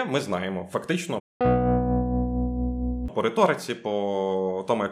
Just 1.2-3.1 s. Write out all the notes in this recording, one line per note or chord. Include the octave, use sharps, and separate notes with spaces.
B1 B3